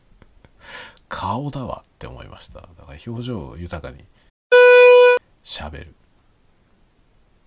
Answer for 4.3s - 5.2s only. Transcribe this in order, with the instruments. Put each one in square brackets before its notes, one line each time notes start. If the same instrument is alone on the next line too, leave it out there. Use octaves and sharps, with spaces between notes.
[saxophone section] B4